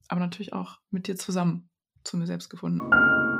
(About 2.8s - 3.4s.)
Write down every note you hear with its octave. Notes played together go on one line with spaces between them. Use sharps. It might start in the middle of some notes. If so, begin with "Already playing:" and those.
Already playing: C#6
F6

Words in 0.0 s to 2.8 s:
Aber natürlich auch mit dir zusammen zu mir selbst gefunden.